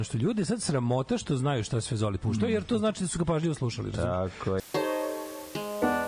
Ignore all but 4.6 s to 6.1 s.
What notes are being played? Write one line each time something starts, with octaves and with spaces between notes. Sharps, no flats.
D#4 G4 A4 C5 C#5
G#3
E2 B3 D4 F#5